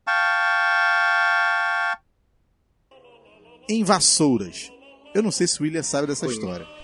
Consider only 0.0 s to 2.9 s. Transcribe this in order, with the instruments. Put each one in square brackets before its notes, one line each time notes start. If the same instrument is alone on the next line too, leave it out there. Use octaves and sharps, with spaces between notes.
[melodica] F5 G5 A5 C#6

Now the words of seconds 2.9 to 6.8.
em Vassouras. Eu não sei se o William sabe dessa Conheço. história.